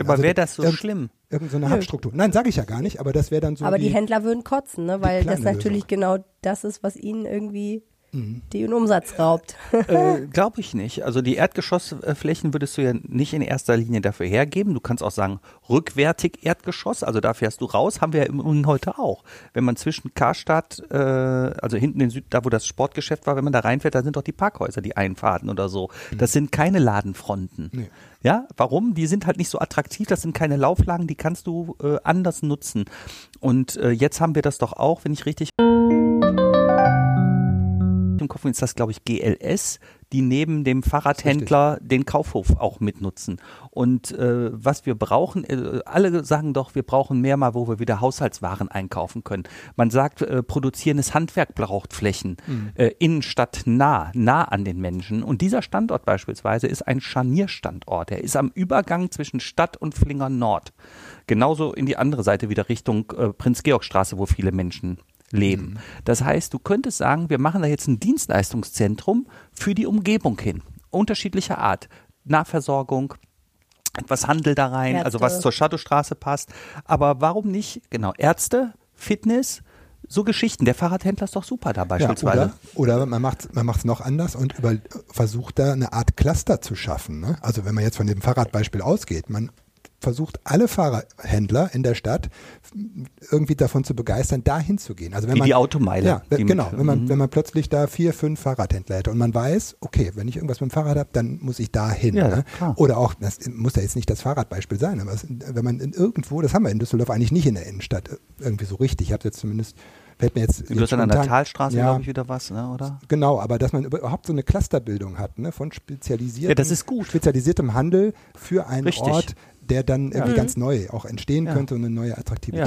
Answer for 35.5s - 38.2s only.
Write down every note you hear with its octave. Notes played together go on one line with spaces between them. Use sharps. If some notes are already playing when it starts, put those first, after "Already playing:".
A#3 A#4
D#4
F#3 D5
C5
C4 D5
F#5
G5
C3 F#5
F#3
F#2
F#3